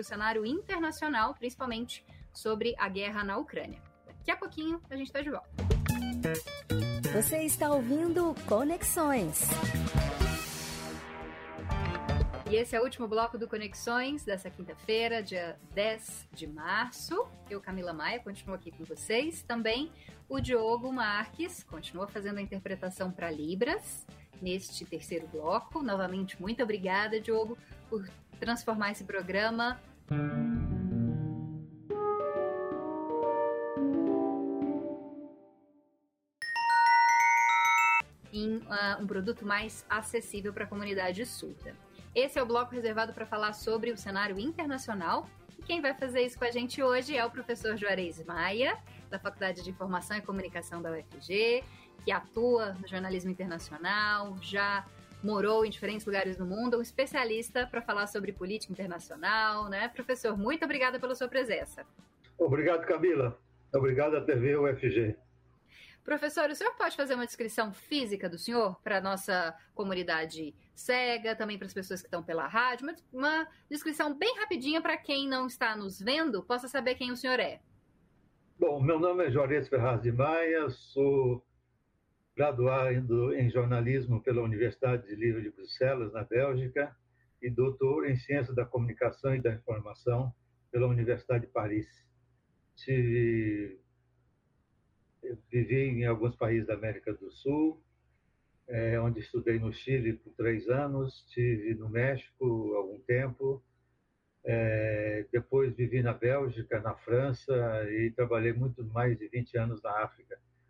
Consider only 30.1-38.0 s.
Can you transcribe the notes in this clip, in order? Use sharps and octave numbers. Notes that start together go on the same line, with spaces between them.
D3
A#3
F1
F#3
A#2
D#3
G#4
D5
F#4
D#4
A#4
D5
C#4
E4
G4
D4
A#6
A#5
F#6
B6
C7
C#7
D7
E6
C#7
E7